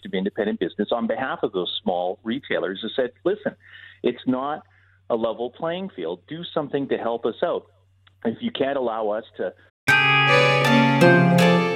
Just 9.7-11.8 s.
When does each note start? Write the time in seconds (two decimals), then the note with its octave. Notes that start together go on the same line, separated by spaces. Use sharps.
9.88 C#3 A3 G4 G#4 D#6 G6
10.28 B4 C#5 D5
10.65 A#3 C#4 F5 A5
11.01 C3 F3 C5
11.38 G#4 A4 D5 A5